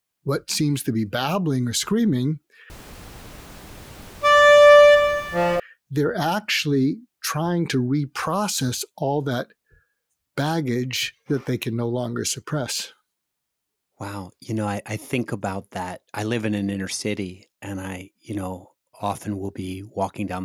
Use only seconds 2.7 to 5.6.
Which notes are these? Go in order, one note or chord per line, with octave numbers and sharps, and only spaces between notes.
D5
F3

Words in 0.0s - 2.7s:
what seems to be babbling or screaming